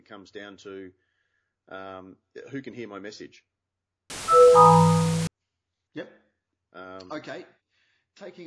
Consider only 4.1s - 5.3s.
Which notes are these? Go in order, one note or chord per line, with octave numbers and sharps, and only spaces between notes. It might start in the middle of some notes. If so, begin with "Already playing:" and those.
B4 E5 E6
G#2 E3 G#5 A#5 B5 D#6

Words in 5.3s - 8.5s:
Yep. Um, okay. Taking